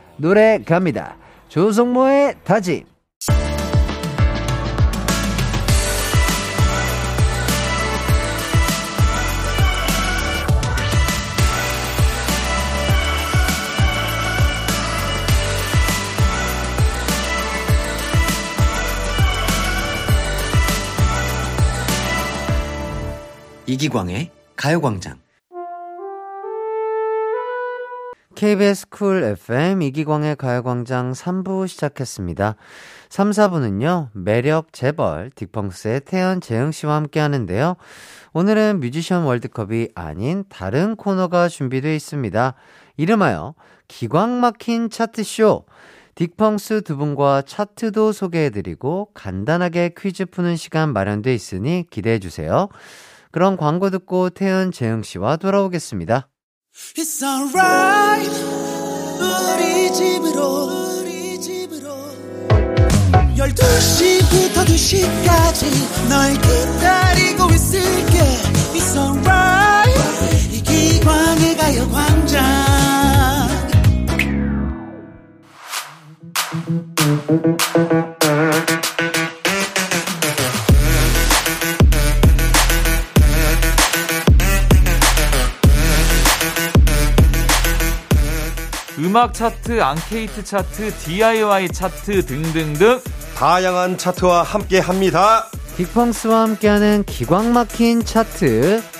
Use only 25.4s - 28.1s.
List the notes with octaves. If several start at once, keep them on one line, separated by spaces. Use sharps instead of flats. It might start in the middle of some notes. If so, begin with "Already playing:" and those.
F4
G4
A4
B4
B4